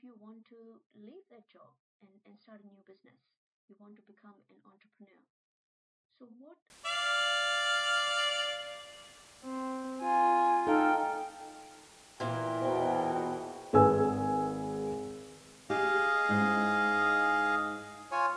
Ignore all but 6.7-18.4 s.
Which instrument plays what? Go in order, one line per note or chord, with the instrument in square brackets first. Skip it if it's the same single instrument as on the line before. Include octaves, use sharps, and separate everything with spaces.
[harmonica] D5 F5
[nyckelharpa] C4
[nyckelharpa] F4 [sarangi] G#5
[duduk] D#4 [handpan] A4 F5 [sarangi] G5
[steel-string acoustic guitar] A#2 E3 [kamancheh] A#4 G5
[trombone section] E2 B2 [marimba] F#4 C5
[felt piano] G#1 G#4 B4 G#5 E6
[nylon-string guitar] G4 [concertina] G#4 D#5 F5
[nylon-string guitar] G#2 C#4 E4
[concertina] F4 C#5 G#5